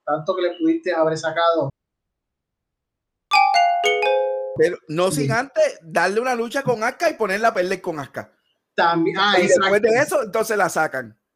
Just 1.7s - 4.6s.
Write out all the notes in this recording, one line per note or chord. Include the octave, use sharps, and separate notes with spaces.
G5 G#5 D6
F5 F#6 C7 F7
G#4 B4 C#7 G7
C5 G#5